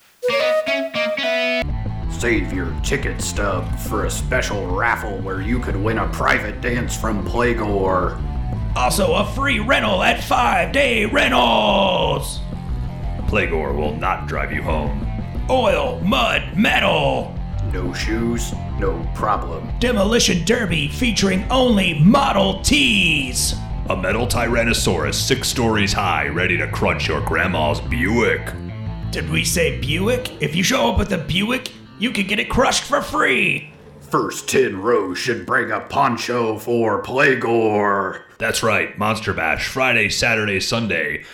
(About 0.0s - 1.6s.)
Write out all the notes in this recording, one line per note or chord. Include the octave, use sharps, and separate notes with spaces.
B4
A#3 C#5
B3 D#5
C#4 E5
A#3 D#5
C#4
B3 E5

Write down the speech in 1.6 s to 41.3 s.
Save your ticket stub for a special raffle where you could win a private dance from Playgore. Also, a free rental at five day rentals. Playgore will not drive you home. Oil, mud, metal. No shoes, no problem. Demolition Derby featuring only Model Ts. A metal Tyrannosaurus six stories high, ready to crunch your grandma's Buick. Did we say Buick? If you show up with a Buick, you can get it crushed for free. First 10 rows should bring a poncho for Playgore. That's right, Monster Bash, Friday, Saturday, Sunday.